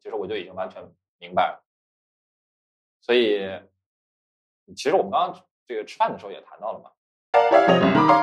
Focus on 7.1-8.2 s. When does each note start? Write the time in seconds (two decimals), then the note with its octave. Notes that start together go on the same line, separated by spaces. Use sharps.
7.34 A#4 D5 F5 F#5 A5
7.51 E4 G4 C#5 D5 E5 F5
7.67 C3 F3 C#5 D#5 F7
7.81 C2 F#2
7.95 D#3 A#5 B5 D6
8.08 C#5 F5 A#5 C6 D6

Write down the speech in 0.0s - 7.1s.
其实我就已经完全明白了。所以，其实我们刚刚这个吃饭的时候也谈到了嘛，